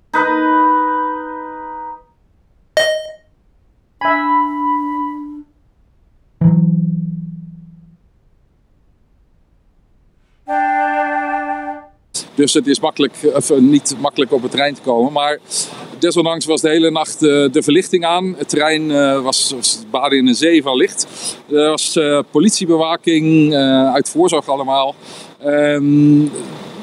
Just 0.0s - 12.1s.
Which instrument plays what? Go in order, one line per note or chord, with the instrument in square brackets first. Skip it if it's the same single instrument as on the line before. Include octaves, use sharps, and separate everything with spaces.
[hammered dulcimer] D#4 B4 D#5
[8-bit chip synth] D#5
[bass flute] D4 [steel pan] E5 G#5 [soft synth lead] B5
[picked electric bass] E3 F#3
[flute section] D4 G5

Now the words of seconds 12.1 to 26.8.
Dus het is makkelijk, of niet makkelijk op het terrein te komen. Maar desondanks was de hele nacht uh, de verlichting aan. Het terrein uh, was, was baden in een zee van licht. Er was politiebewaking, uit voorzorg allemaal. Um,